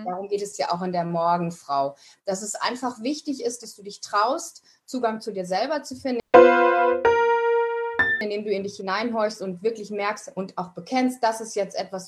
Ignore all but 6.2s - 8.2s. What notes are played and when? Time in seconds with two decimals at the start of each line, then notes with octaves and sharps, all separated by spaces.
6.34 B3 F4 B4 C5
7.05 A#4
7.99 A6